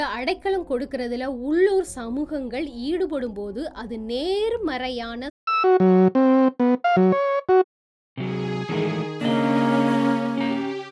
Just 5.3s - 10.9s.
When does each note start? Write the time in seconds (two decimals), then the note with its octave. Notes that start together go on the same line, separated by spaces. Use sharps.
5.47 E6
5.64 F#4
5.80 F#3
6.15 C4
6.60 B3
6.84 F5
6.97 F#3
7.12 C#5
7.49 F#4
8.17 C3 F#3 G#4
8.69 D#3 E3 G#3 A3
9.21 C#3 A#3 C#4 D4 D#5
10.37 C#4 G4 A#5